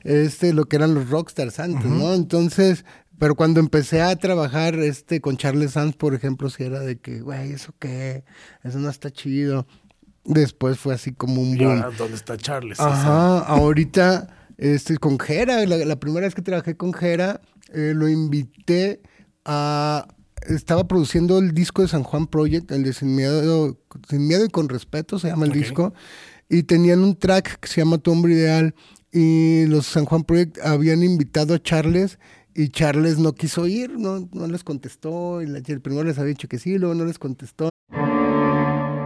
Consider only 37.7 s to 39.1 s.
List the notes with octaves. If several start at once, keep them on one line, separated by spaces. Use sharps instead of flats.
D2 D3 A#3 C#4